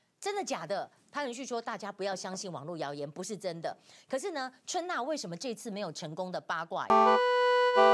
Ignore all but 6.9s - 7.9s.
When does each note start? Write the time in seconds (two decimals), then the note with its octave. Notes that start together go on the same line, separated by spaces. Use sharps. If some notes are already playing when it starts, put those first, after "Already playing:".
Already playing: A3 G4
7.06 B4
7.77 A3 G4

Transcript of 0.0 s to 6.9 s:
真的假的？潘文旭说：“大家不要相信网络谣言，不是真的。可是呢，春娜为什么这次没有成功的八卦？